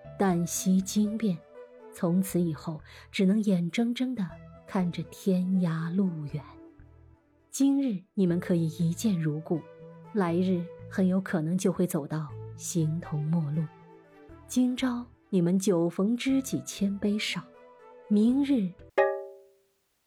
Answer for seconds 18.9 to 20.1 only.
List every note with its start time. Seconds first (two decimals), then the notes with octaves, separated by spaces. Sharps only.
18.98 G4 C#5 D#5 G#5 A#6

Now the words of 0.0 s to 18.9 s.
旦夕惊变，从此以后只能眼睁睁地看着天涯路远。今日你们可以一见如故，来日很有可能就会走到形同陌路。今朝你们酒逢知己千杯少，明日